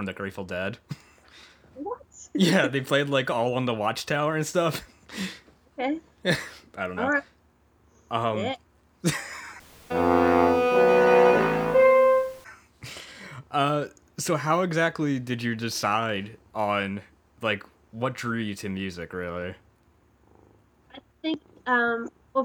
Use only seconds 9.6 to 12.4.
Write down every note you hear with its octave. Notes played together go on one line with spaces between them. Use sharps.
F2 B3
D#2 F#3 B4
A1
C5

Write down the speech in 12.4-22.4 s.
Uh, So how exactly did you decide on like what drew you to music really? I think um, well